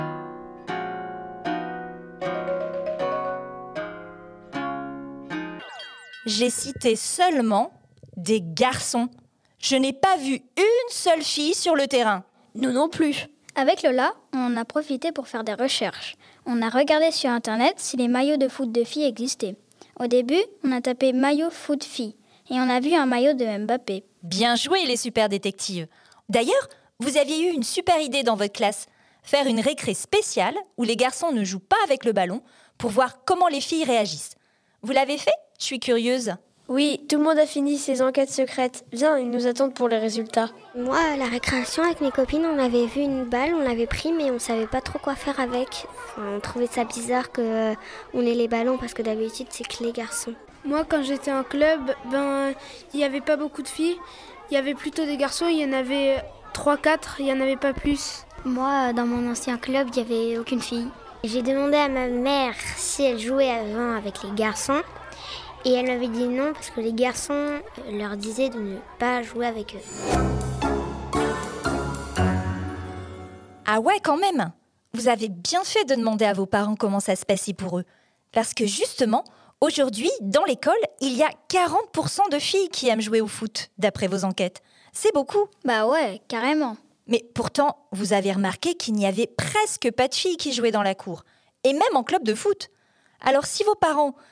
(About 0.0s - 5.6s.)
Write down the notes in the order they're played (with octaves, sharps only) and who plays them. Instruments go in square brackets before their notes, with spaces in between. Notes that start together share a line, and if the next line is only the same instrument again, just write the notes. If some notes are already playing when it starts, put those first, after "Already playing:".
Already playing: [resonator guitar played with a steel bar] D#3 F#3 B3 F4 [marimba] D#5
[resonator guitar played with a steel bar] A#2 F3 G#3 C#4 F#4
[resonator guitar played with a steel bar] F3 B3 D#4 F#4 [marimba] F5
[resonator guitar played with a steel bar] G#2 F3 B3 F#4 [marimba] C#5
[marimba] D#5
C#5
D#5
C#5
D#5
[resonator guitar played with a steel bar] C#3 F#3 B3 F#4 [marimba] C#5
[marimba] D#5
C#5
[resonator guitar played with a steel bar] G#2 F3 G#3 [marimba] D#5
[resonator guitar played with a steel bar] C#3 G#3 C#4 F4
F3 G#3 D#4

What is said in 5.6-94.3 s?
J'ai cité seulement des garçons. Je n'ai pas vu une seule fille sur le terrain. Nous non plus. Avec Lola, on a profité pour faire des recherches. On a regardé sur internet si les maillots de foot de filles existaient. Au début, on a tapé maillot foot fille et on a vu un maillot de Mbappé. Bien joué les super détectives. D'ailleurs, vous aviez eu une super idée dans votre classe. Faire une récré spéciale où les garçons ne jouent pas avec le ballon pour voir comment les filles réagissent. Vous l'avez fait? Je suis curieuse. Oui, tout le monde a fini ses enquêtes secrètes. Viens, ils nous attendent pour les résultats. Moi, à la récréation avec mes copines, on avait vu une balle, on l'avait pris, mais on savait pas trop quoi faire avec. Enfin, on trouvait ça bizarre que euh, on ait les ballons parce que d'habitude c'est que les garçons. Moi, quand j'étais en club, ben, il n'y avait pas beaucoup de filles. Il y avait plutôt des garçons. Il y en avait 3-4, il n'y en avait pas plus. Moi, dans mon ancien club, il y avait aucune fille. J'ai demandé à ma mère si elle jouait avant avec les garçons. Et elle m'avait dit non parce que les garçons leur disaient de ne pas jouer avec eux. Ah ouais, quand même Vous avez bien fait de demander à vos parents comment ça se passait pour eux. Parce que justement, Aujourd'hui, dans l'école, il y a 40% de filles qui aiment jouer au foot, d'après vos enquêtes. C'est beaucoup. Bah ouais, carrément. Mais pourtant, vous avez remarqué qu'il n'y avait presque pas de filles qui jouaient dans la cour, et même en club de foot. Alors si vos parents